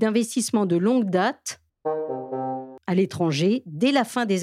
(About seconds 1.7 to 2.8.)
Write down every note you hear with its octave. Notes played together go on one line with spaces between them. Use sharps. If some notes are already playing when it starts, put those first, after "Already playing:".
D#3
C3
C3